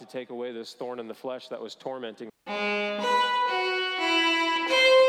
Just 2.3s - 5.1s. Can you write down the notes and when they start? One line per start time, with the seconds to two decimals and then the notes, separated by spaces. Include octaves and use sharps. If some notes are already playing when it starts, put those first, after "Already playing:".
2.47 G#3
3.00 B4
3.47 F#4
4.00 E4
4.68 C5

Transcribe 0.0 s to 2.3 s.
to take away this thorn in the flesh that was tormenting